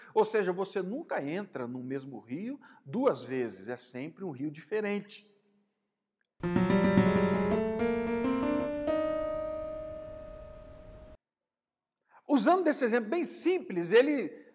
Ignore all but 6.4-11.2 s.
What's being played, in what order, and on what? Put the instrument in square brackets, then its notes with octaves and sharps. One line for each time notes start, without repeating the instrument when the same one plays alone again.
[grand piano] F3
F#3
G3
G3
F#3
G#3
G3
G#3
A3
A#3
A#3
C4
D4
D4
D#4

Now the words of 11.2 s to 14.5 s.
Usando desse exemplo bem simples, ele